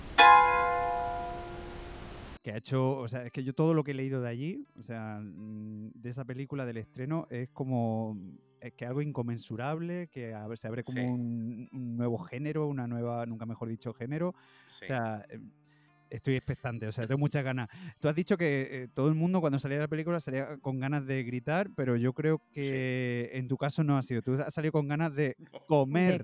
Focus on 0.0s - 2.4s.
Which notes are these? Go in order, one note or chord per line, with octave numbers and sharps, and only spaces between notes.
F4 B4 G#5 C6